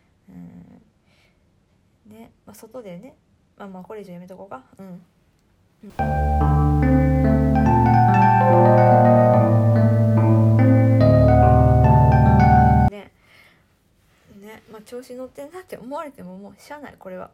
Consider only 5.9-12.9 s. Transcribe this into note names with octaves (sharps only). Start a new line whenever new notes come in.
D2 G5
D3
C4
A3
G5
A#2 A5
F#5
G5
G3
A5
G5
C5
A#2 D5
D#5
F#5
A#3
D#5
A2 D5
A3
A2
C4
D2 D#5
F#5
C3
D2 A5
G5
G3
F#5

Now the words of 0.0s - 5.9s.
うん。ね、まあ、外でね。まあまあこれ以上やめとこうか。うん。